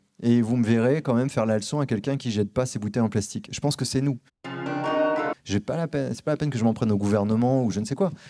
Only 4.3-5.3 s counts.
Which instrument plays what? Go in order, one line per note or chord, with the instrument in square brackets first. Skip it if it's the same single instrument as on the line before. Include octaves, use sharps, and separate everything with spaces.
[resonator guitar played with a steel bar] C#3 F3
[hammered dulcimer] D#3 [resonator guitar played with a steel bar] D4
[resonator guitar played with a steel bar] D4 D#4 A#4 [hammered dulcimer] F#4 A5
[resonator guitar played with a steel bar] A3 F4 A4 [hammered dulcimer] B5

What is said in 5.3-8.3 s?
J'ai pas. C'est pas la peine que je m'en prenne au gouvernement ou je ne sais quoi.